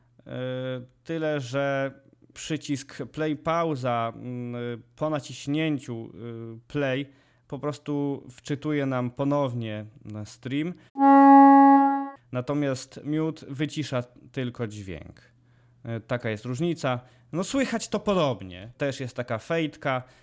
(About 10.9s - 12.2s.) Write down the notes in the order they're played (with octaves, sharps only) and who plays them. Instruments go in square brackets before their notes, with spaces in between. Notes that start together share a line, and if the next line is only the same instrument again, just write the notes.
[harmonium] C#4